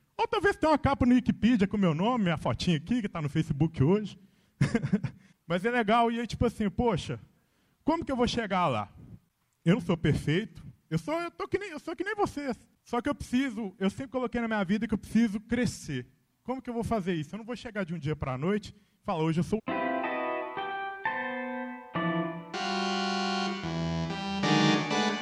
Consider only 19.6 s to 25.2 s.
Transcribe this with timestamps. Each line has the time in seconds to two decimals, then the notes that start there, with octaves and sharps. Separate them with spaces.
19.68 C4 E4 F4 G4 B4
20.04 E4 F#4 B4 D#5 A5
20.57 G4 G5
21.05 B3 C5 A5
21.95 E3 F3 D4 E4 D5
22.54 G3 F4 F#4
23.63 E2
24.10 G3
24.43 D3 D#3 F#3 G#3 D4 A#4
24.90 G#3 A3 D4 B4 F#5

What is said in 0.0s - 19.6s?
Ou talvez tenha uma capa no Wikipedia com meu nome, minha fotinha aqui, que está no Facebook hoje. Mas é legal, e aí, tipo assim, poxa, como que eu vou chegar lá? Eu não sou perfeito, eu sou, eu, tô que nem, eu sou que nem vocês. Só que eu preciso, eu sempre coloquei na minha vida que eu preciso crescer. Como que eu vou fazer isso? Eu não vou chegar de um dia para a noite e falar, hoje eu sou